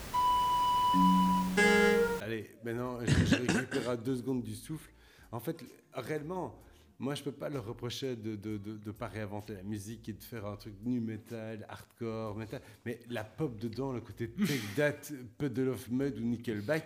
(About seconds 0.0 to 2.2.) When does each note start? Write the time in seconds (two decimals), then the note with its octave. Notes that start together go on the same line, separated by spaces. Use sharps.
0.14 B5
0.93 F#3 C#4
1.57 G#3 A#4